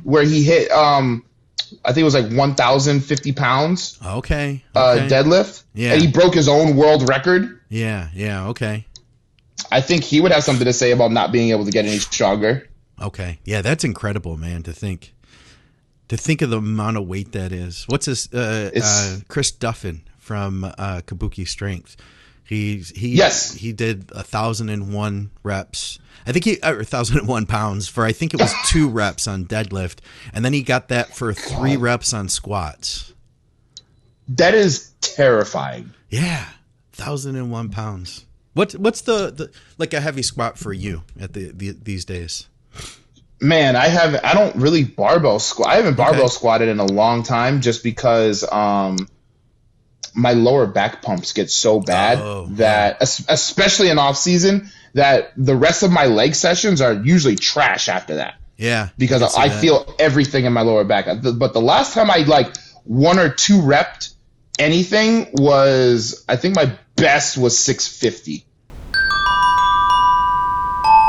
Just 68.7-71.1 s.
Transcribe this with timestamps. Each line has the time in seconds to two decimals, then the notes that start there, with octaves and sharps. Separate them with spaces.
68.94 G6
69.11 D6
69.26 B5
69.43 B5
69.58 D6
69.90 B5
70.84 A5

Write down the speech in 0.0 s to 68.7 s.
where he hit. Um, I think it was like 1,050 pounds. Okay. Uh, okay. Uh, deadlift. Yeah. And he broke his own world record. Yeah. Yeah. Okay. I think he would have something to say about not being able to get any stronger. Okay. Yeah, that's incredible, man, to think. To think of the amount of weight that is. What's this? Uh, uh, Chris Duffin from uh, Kabuki Strength. He's he yes he did a thousand and one reps. I think he or a thousand and one pounds for I think it was two reps on deadlift, and then he got that for three reps on squats. That is terrifying. Yeah, thousand and one pounds. What what's the, the like a heavy squat for you at the, the these days? Man, I have I don't really barbell squat. I haven't barbell okay. squatted in a long time just because um my lower back pumps get so bad oh, that especially in off season that the rest of my leg sessions are usually trash after that. Yeah. Because I, I feel everything in my lower back. But the last time I like one or two repped anything was I think my best was 650.